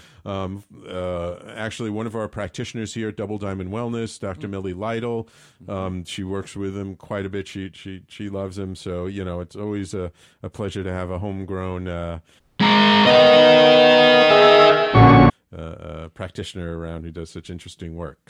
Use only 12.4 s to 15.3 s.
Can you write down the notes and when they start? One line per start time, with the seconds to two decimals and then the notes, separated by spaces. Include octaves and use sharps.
12.61 G#3 A#4
13.07 B3 A#4 D#5
14.30 G#4 E5
14.95 A#1 A#2 D3 C#4 F#4 C#6